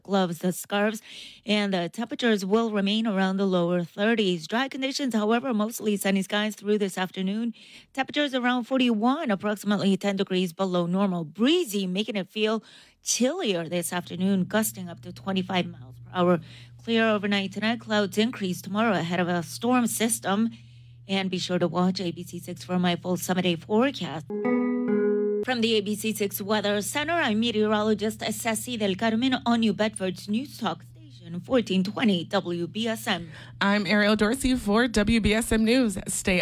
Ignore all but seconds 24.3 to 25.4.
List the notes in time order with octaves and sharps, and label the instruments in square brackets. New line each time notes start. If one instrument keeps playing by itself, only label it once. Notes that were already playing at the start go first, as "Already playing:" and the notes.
Already playing: [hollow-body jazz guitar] G#3
B3
G#3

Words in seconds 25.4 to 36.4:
From the ABC6 Weather Center, I'm meteorologist Ceci del Carmen on New Bedford's News Talk Station, 1420 WBSM. I'm Ariel Dorsey for WBSM News. Stay